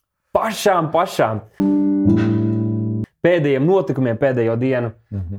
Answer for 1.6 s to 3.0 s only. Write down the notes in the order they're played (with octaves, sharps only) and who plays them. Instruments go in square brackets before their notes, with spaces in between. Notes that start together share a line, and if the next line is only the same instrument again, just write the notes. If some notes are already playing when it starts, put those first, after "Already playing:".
Already playing: [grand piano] G3 D4
A2 G3 E4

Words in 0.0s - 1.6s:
pašām, pašām